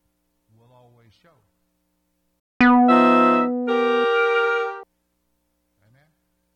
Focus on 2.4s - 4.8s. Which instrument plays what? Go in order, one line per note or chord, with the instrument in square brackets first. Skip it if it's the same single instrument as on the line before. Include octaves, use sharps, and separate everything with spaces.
[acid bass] B3
[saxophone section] F3 D#4 E5
G4 A#4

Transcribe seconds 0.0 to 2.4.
will always show.